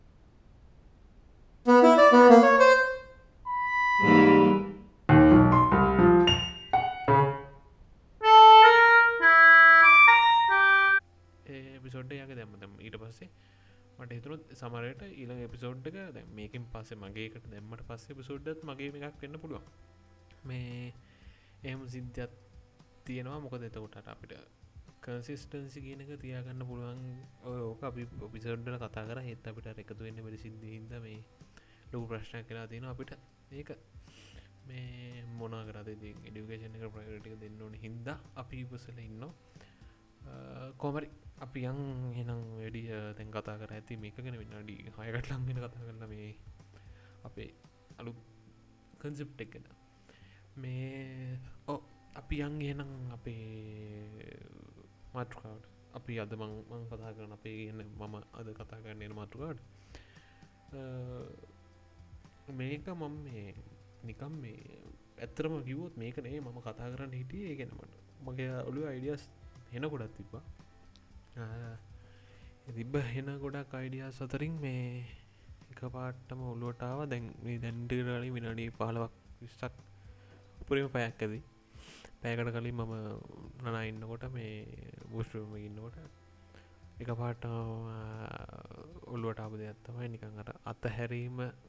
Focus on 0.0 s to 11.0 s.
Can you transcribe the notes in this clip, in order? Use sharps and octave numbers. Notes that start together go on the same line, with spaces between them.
B3
E4
D5
B3
A#3
C#5
C5
B5
G#2 E3 G3 A#3
D#2
B1
C6
C2
F3
F7
F#5
C#3
A4
A#4
E4
D6
A#5
G4